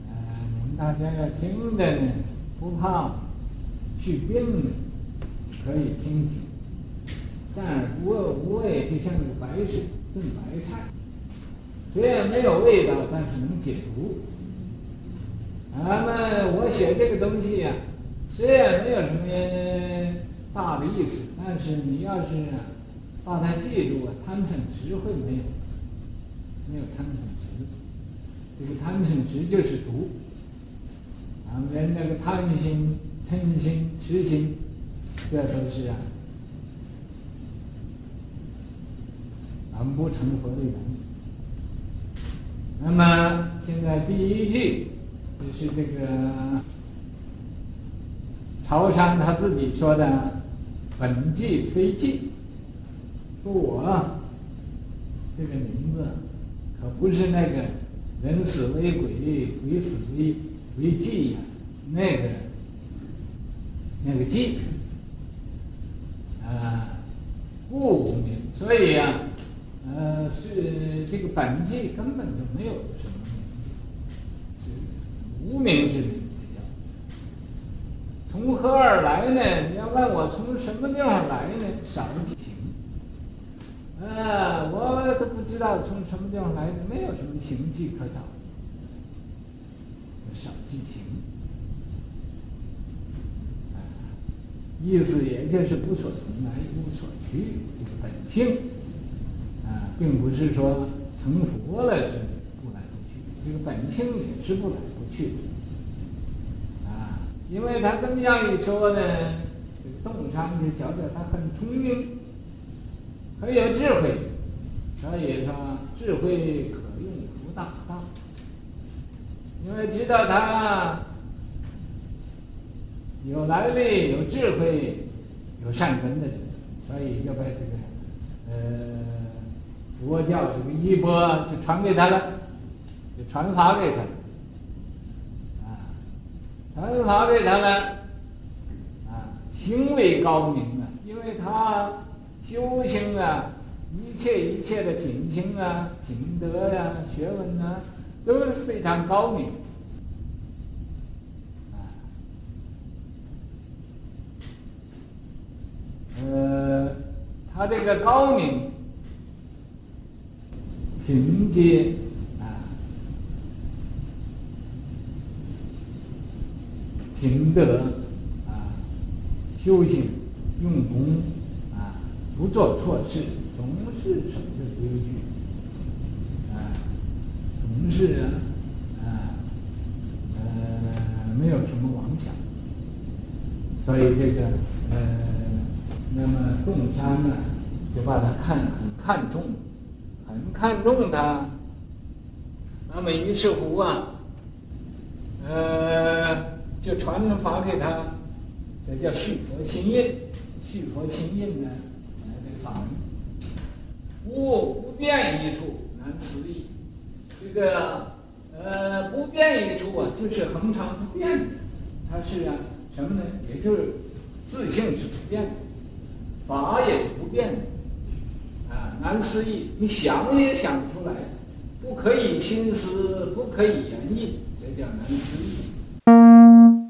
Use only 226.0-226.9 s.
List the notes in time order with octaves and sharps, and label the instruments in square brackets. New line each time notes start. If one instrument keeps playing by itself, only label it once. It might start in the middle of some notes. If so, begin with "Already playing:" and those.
[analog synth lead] A#3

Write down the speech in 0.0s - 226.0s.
你们大家要听着呢，不怕去病的。可以听听，淡而无味，无味就像那个白水炖白菜，虽然没有味道，但是能解毒。那么我写这个东西呀、啊，虽然没有什么大的意思，但是你要是把它记住啊，贪嗔痴会没有，没有贪嗔痴，这个贪嗔痴就是毒。啊人那个贪心、嗔心、痴心。这都是啊，俺不成佛的原因。那么现在第一句就是这个曹山他自己说的“本寂非寂”，说我这个名字可不是那个人死为鬼，鬼死为为寂呀，那个那个寂。啊，故无名，所以呀、啊，呃，是这个本寂根本就没有什么名，是无名之名叫。从何而来呢？你要问我从什么地方来呢？少记行。啊，我都不知道从什么地方来的，没有什么行迹可找。少记行。意思也就是无所从来，无所去，这个本性，并不是说成佛了是，这个本性也是不来不去的啊。因为他这么样一说呢，这个洞山就觉得他很聪明，很有智慧，所以说智慧可用夫大不大，因为知道他。有来历、有智慧、有善根的人，所以就把这个呃佛教这个衣钵就传给他了，传法给他了，啊，传法给他们，啊，行为高明啊，因为他修行啊，一切一切的品行啊、品德呀、学问啊，都是非常高明。呃，他这个高明、凭借啊、品德啊、修行、用功啊，不做错事，总是守着规矩啊，总是啊啊呃没有什么妄想，所以这个呃。那么洞山呢，就把他看很看重，很看重他。那么于是乎啊，呃，就传法给他，这叫续佛心印，续佛心印呢，来这法门，不不变一处难思议。这个呃不变一处啊，就是恒常不变的，它是啊什么呢？也就是自性是不变的。法也是不变的，啊，难思议，你想也想不出来，不可以心思，不可以言议，这叫难思议。